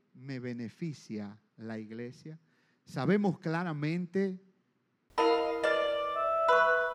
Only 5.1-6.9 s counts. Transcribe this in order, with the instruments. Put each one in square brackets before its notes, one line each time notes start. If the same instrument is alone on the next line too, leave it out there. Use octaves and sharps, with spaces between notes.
[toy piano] E4 A#4 B5 [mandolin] D#5 F5
[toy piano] B4 D#5 [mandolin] D5
[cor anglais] E5
[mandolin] B4 [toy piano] B5 C#6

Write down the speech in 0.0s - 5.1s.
me beneficia la iglesia? Sabemos claramente